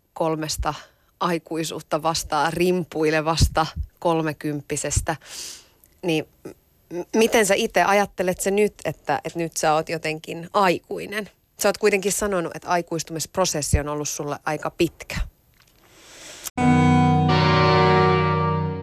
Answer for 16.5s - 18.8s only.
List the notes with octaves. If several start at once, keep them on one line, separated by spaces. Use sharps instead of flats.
F#2 D#3 B3
F#3 A#4 D5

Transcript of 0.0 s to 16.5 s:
kolmesta aikuisuutta vastaan rimpuilevasta kolmekymppisestä, niin miten sä itse ajattelet se nyt, että, että nyt sä oot jotenkin aikuinen? Sä oot kuitenkin sanonut, että aikuistumisprosessi on ollut sulle aika pitkä.